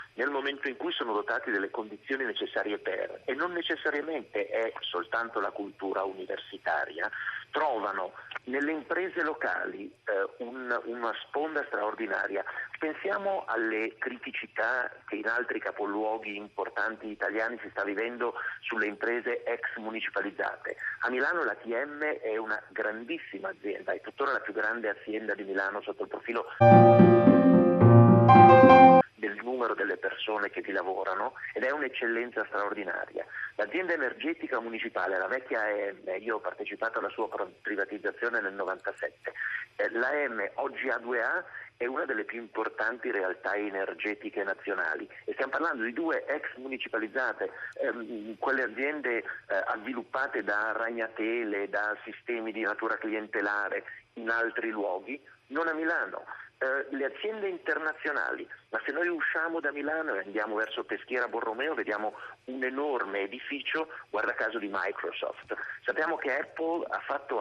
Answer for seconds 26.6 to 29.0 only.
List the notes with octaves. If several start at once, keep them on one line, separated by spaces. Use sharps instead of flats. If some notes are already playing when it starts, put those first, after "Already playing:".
Already playing: A#2 D5 G5
F3
F3
C4
F3
A#2
F3
G5 C6
F3
C5
C4
G5 C6